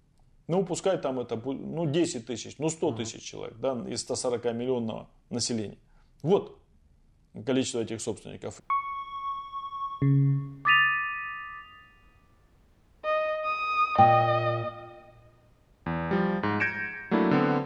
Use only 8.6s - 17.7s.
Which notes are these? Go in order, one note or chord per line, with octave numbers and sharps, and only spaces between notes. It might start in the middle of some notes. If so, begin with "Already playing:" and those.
C#6
C#3
D6 D#6 A6 B6 D#7 F7
D#5
D#6
A#2 D#5 G5
E2
F3 G3
G#2
G6 G#6 A#6 C#7 D7 E7
F#3 A3 A#3 D4 E4
D3 B3 C4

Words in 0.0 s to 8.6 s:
Ну, пускай там это ну, 10 тысяч, ну 100 тысяч человек да, из 140 миллионного населения. Вот количество этих собственников.